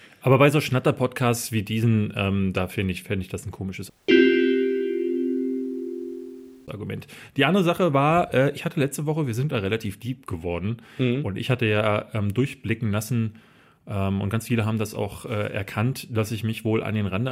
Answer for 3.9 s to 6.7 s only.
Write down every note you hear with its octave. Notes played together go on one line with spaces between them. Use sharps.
C4 E4 F4 G4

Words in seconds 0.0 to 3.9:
Aber bei so Schnatter-Podcasts wie diesen, ähm, da finde ich, fände ich das ein komisches